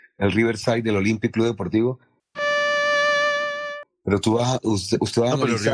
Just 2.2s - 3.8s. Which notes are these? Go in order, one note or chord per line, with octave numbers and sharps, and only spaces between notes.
D5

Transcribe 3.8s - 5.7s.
pero tú vas, a- usted, usted va a No, pero analizar.